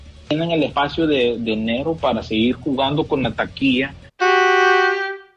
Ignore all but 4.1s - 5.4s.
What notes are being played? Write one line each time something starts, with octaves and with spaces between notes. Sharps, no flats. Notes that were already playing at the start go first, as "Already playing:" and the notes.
F#4 G4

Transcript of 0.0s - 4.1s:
tienen el espacio de, de enero para seguir jugando con la taquilla